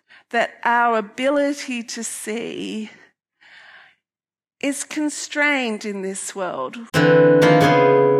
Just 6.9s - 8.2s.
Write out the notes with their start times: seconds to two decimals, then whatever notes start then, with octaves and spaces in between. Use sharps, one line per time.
6.94 D3 E3 C4
7.42 D#3 F3 A#3 E4 F4
7.61 C#3 B3 C#4 G#4 C5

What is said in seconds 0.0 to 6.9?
that our ability to see is constrained in this world.